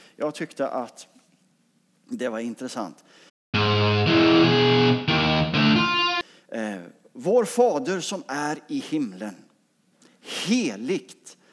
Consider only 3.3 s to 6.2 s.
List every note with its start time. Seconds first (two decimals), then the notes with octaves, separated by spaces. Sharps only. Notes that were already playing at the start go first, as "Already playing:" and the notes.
3.54 G#2
4.07 E3 G#3
4.43 B2 G#4
5.08 D#2 D#3
5.54 D3 A3
5.76 F4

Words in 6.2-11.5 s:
Eh, vår fader som är i himlen. Heligt